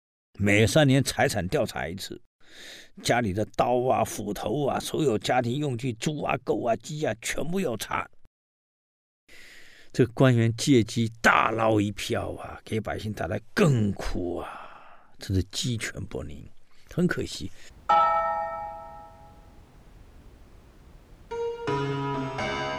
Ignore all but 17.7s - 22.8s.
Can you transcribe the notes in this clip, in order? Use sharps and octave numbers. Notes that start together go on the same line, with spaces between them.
E5 G#5 A#5 E6
A#4
C#3
C3
C#2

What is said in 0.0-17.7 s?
每三年财产调查一次，家里的刀啊、斧头啊、所有家庭用具、猪啊、狗啊、鸡啊，全部要查。这个官员借机大捞一票啊，给百姓带来更苦啊，真是鸡犬不宁，很可惜。